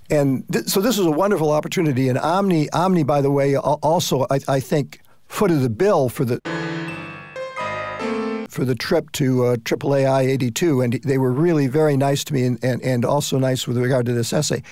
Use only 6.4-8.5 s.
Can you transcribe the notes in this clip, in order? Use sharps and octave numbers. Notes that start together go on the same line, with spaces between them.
E2 D3 E3 F3
G1 E7
C5
G#1 D#5 B5 D#6 C7
A3 A#3 C4 A4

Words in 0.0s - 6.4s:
And th- so this was a wonderful opportunity. And Omni, Omni, by the way, also I, I think footed the bill for the